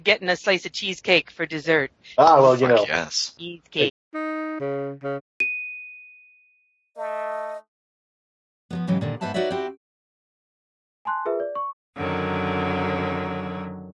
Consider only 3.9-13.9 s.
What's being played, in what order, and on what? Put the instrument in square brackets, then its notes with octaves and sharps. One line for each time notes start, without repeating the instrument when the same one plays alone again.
[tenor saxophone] D#4
C#3
C#3
[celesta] D#7
[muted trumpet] A3 [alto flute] D#5
[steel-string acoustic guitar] F3 F#3 B3
G#2 C#3 E3 F#3 D#4 G4
A#2 D3 D#3
G#2 B3 B4 C5 E5 A5
D#4 F#4 B4 C#5 D5 E5
C4 E4 F#4 G4
[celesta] G#5 A5 C6 F#6
F4 G#4 A#4 B4 E5
D5
C#6
[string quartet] F#2 D3 D#3 F#3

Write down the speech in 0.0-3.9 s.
getting a slice of cheesecake for dessert. Ah, well, you Fuck know. yes. Cheesecake.